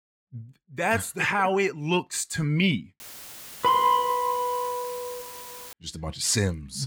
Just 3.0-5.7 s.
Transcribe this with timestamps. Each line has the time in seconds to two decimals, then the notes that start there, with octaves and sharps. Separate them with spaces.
3.65 B4 B5 C6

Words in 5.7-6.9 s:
Just a bunch of Sims.